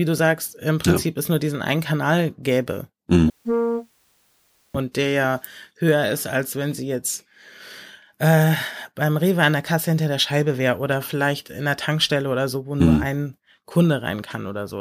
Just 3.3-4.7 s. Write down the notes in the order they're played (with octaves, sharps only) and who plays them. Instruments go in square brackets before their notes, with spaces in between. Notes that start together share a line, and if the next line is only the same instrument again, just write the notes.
[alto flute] A#3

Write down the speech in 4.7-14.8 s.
und der ja höher ist, als wenn sie jetzt äh, beim Rewe an der Kasse hinter der Scheibe wäre oder vielleicht in der Tankstelle oder so, wo mhm. nur ein Kunde rein kann oder so.